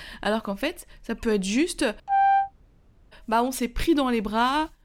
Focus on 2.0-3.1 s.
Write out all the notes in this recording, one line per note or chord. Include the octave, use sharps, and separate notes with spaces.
G5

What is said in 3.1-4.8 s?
bah on s'est pris dans les bras